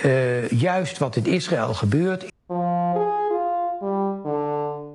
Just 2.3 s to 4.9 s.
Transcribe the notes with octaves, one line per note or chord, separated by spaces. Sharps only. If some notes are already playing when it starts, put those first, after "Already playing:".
F3
G#4
F4
G3
D3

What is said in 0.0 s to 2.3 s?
uh, juist wat in Israël gebeurt,